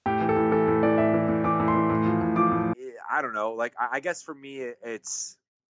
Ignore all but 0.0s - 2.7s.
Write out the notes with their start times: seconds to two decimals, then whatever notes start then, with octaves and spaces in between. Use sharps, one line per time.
0.06 A2 G4
0.21 E3
0.29 A4
0.36 A2
0.51 E3 A4
0.68 A2
0.83 E3 D5
0.98 A2 E5
1.14 E3
1.28 A2
1.44 E3 D6
1.60 A2
1.68 C6
1.75 E3
1.90 A2
2.06 F3
2.21 A2
2.36 F3 D6
2.52 A2